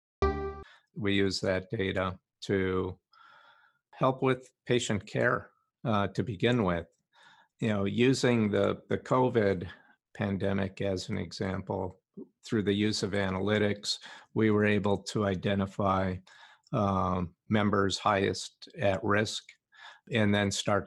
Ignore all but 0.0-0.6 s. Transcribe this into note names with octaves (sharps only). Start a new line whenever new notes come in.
D2 G4